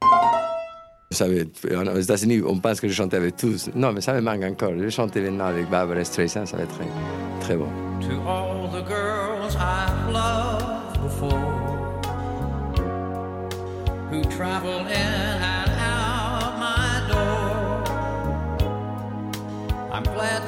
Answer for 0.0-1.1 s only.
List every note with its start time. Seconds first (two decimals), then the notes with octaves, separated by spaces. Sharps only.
0.02 C6
0.12 F5
0.22 A#5
0.33 E5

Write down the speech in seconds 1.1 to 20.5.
savez, aux États-Unis, on pense que je chantais avec tous. Non, mais ça me manque encore. Je chantais maintenant avec Barbara Streisand, ça va être très, très bon. To all the girls I've loved before, who travel in glad